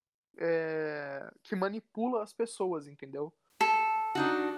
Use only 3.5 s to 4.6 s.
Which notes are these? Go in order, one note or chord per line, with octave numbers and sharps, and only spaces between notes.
A4
D4 D#4 F#4